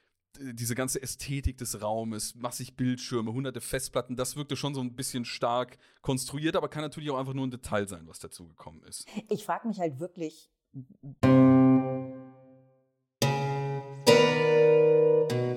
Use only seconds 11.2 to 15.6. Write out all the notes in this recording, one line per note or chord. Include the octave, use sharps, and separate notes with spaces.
C3
C#3
D#3 B3 A#4 B4 D5 A#5
B2